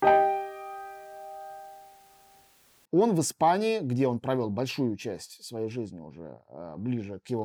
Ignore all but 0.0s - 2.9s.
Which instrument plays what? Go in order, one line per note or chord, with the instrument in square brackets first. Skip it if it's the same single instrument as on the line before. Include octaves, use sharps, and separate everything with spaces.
[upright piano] G4 D#5 G5